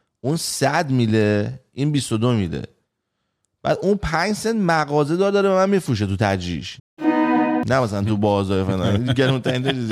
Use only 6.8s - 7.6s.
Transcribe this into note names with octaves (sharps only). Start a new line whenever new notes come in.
B3 D#4